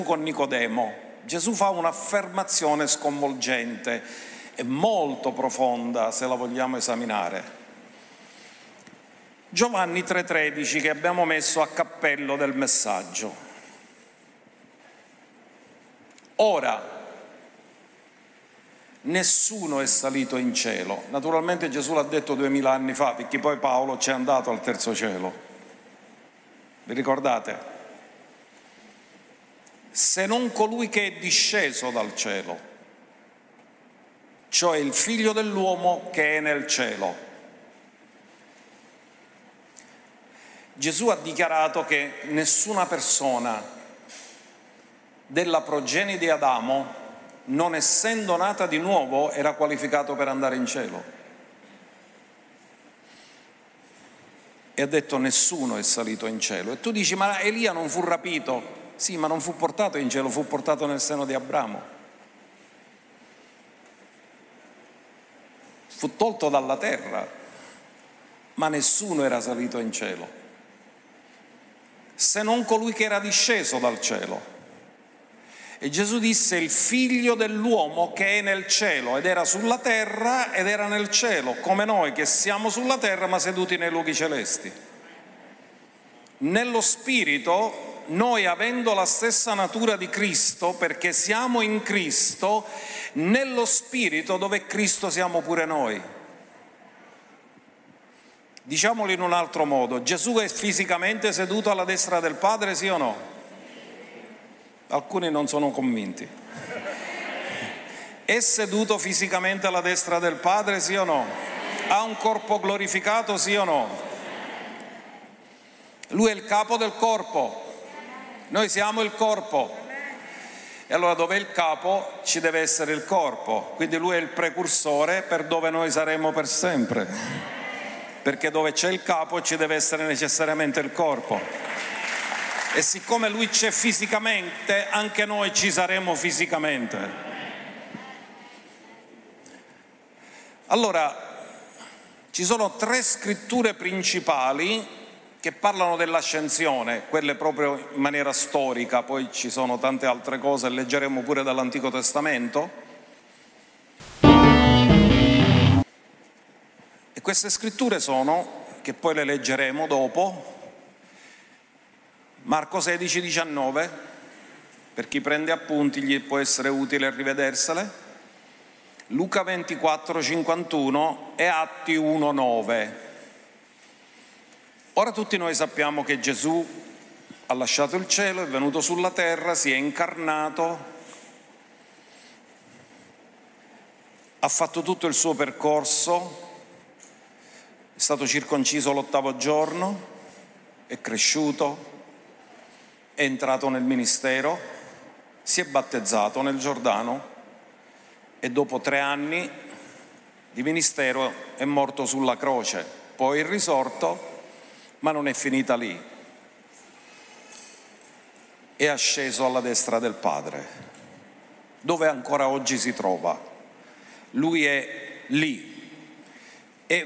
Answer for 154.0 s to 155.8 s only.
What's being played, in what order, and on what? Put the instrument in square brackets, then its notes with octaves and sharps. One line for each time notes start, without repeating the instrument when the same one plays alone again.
[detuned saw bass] G1 [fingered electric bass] D#2 A2 D#3 [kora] A#3 D4 [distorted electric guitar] B3
[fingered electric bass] D2 [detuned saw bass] D3 [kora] A4
[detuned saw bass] B2
[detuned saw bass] A1 [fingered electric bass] F2 D#3 E3 [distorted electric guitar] G#3
[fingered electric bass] B2 [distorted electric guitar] C#4 D#5
[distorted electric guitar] E2 C3 [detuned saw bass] G2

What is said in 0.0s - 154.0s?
con Nicodemo. Gesù fa un'affermazione sconvolgente e molto profonda se la vogliamo esaminare. Giovanni 3:13 che abbiamo messo a cappello del messaggio. Ora, nessuno è salito in cielo. Naturalmente Gesù l'ha detto duemila anni fa, perché poi Paolo ci è andato al terzo cielo. Vi ricordate? Se non colui che è disceso dal cielo, cioè il figlio dell'uomo che è nel cielo. Gesù ha dichiarato che nessuna persona della progenie di Adamo, non essendo nata di nuovo, era qualificato per andare in cielo. E ha detto nessuno è salito in cielo. E tu dici, ma Elia non fu rapito? Sì, ma non fu portato in cielo, fu portato nel seno di Abramo. Fu tolto dalla terra, ma nessuno era salito in cielo, se non colui che era disceso dal cielo. E Gesù disse il figlio dell'uomo che è nel cielo ed era sulla terra ed era nel cielo, come noi che siamo sulla terra ma seduti nei luoghi celesti. Nello spirito, noi avendo la stessa natura di Cristo, perché siamo in Cristo, nello spirito dove Cristo siamo pure noi. Diciamolo in un altro modo, Gesù è fisicamente seduto alla destra del Padre, sì o no? Alcuni non sono convinti. È seduto fisicamente alla destra del Padre, sì o no? Ha un corpo glorificato, sì o no? Lui è il capo del corpo, noi siamo il corpo. E allora dove è il capo ci deve essere il corpo, quindi lui è il precursore per dove noi saremo per sempre, perché dove c'è il capo ci deve essere necessariamente il corpo e siccome lui c'è fisicamente, anche noi ci saremo fisicamente. Allora, ci sono tre scritture principali che parlano dell'ascensione, quelle proprio in maniera storica, poi ci sono tante altre cose, leggeremo pure dall'Antico Testamento.